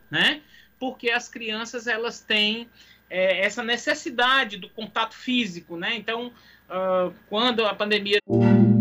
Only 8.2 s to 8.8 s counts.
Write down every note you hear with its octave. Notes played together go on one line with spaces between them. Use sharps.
A#2 G3
G#3
A#2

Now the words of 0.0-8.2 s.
né? Porque as crianças elas têm é, essa necessidade do contato físico, né? Então, uh, quando a pandemia